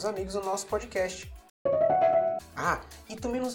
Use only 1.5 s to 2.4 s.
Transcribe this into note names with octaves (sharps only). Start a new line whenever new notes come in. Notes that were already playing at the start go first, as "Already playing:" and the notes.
C#5
D#5
E5
F#5
E5
E5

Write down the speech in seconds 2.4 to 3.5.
Ah, e também nos